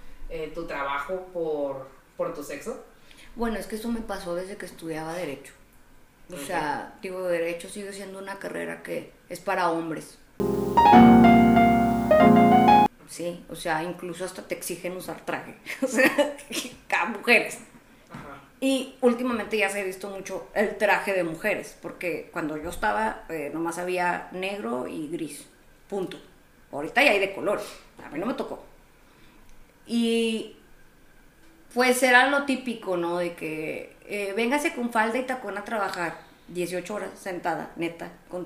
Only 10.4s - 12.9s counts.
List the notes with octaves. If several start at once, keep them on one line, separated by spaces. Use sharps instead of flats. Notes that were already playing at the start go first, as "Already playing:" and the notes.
Already playing: C2 C3 F3 G#3 C4
A#5
G#5
C2 A#2 F3 A#3 F#5
F5
F5
D#5
A#2 F3 G#3 C4 F5
F5
F#5
G#5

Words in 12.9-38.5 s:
¿sí? O sea, incluso hasta te exigen usar traje. O sea, mujeres. Y últimamente ya se ha visto mucho el traje de mujeres, porque cuando yo estaba eh, nomás había negro y gris, punto. Ahorita ya hay de color, a mí no me tocó. Y pues era lo típico, ¿no? De que eh, véngase con falda y tacón a trabajar 18 horas sentada, neta, con